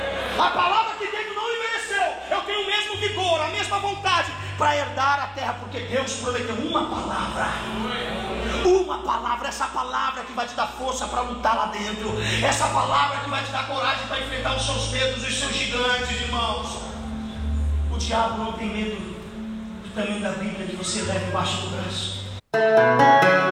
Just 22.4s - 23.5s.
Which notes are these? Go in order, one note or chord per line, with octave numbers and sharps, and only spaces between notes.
A3
B2
C#4
F#3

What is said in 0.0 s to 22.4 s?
A palavra aqui dentro não envelheceu. Eu tenho o mesmo vigor, a mesma vontade para herdar a terra, porque Deus prometeu uma palavra. Uma palavra, essa palavra que vai te dar força para lutar lá dentro. Essa palavra que vai te dar coragem para enfrentar os seus medos, os seus gigantes, irmãos. O diabo não tem medo do tamanho da Bíblia que você leva embaixo do braço.